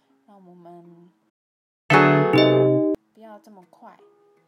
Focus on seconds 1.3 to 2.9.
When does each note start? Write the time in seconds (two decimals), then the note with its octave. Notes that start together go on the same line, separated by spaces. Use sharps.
1.90 D3 F#3 A3 B3 G#4 A4
2.33 C3 D#4 G4 D#5